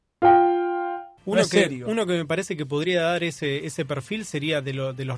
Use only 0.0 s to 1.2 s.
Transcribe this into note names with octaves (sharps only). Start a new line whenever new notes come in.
F4 G5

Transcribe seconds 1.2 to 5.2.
Uno no es que, serio. uno que me parece que podría dar ese, ese perfil sería de, lo- de los